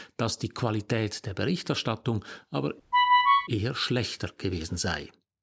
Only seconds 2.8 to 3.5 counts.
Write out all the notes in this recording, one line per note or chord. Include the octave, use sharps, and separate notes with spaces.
B5
B5
C#6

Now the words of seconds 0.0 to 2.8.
dass die Qualität der Berichterstattung aber